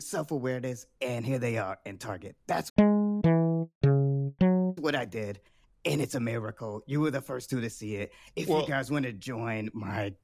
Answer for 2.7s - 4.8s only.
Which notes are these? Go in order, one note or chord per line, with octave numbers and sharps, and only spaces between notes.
G#3
E3
C#3
F#3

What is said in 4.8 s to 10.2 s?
what I did. And it's a miracle. You were the first two to see it. If Well- you guys want to join my